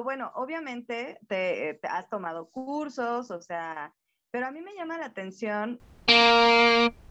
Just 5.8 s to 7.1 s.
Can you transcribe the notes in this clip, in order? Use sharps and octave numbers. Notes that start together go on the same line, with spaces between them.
A#3